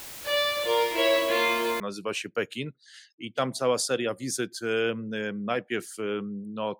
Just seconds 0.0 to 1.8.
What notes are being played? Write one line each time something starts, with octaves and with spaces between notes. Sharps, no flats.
D5
F4 A#4
E4 C#5
A#3 F4